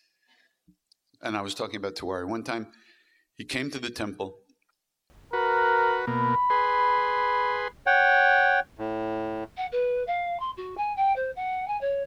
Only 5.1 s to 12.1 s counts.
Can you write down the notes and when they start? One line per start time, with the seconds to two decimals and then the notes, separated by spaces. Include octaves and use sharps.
5.33 F#4 A#4 B4
6.07 B2 A#3 B5
6.50 G#4 B4 C6
7.86 C#5 F#5 G5
8.79 A2
9.57 F#5
9.72 B4
10.07 F5
10.39 C6
10.57 F#4
10.77 G#5
10.96 G5
11.16 C5
11.36 F#5
11.68 G#5
11.81 C#5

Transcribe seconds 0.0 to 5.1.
and I was talking about Tewari. One time, he came to the temple,